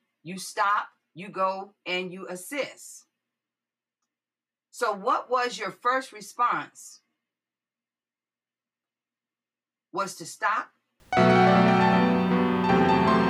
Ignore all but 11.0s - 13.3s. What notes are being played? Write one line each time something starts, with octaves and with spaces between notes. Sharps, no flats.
F#5
B2 F#3 A3 E5
F#5
G5
D5
B2 F#3 A3 E5
G5
A5
G2 F#3 B3
G2 F#3 B3
A5
E2 C3 F#3 A3 G5
A5
C3 F#3 A3 C6